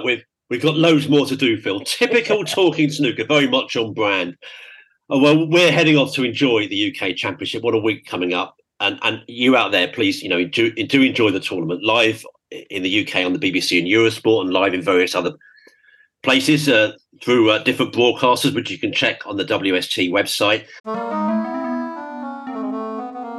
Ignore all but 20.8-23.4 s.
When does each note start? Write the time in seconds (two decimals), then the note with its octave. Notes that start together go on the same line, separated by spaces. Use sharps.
20.86 A3
20.94 G3 A#3
21.11 G#3 D#4
21.28 A3 E4
21.44 B3
21.54 C4
21.64 B3
21.96 D4
22.21 C#4
22.47 A#3 C4
22.54 A3
22.62 G#3
22.71 A3
22.97 B3
23.14 B3
23.22 A#3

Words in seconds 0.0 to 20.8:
we've we've got loads more to do. Phil, typical talking snooker, very much on brand. Uh, well, we're heading off to enjoy the UK Championship. What a week coming up! And and you out there, please, you know, do do enjoy the tournament live in the UK on the BBC and Eurosport, and live in various other places uh, through uh, different broadcasters, which you can check on the WST website.